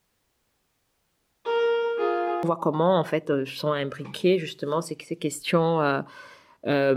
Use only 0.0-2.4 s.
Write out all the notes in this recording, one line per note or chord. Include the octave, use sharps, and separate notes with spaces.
A#4
F4 G#4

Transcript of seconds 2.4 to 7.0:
voit comment en fait euh, sont imbriquées justement ces, questions